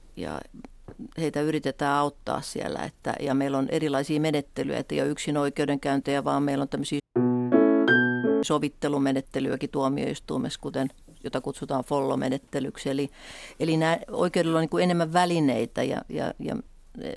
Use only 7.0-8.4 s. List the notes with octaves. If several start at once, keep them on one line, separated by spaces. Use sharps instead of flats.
B2
A3 C#4 E4
B2 G6
A3 C#4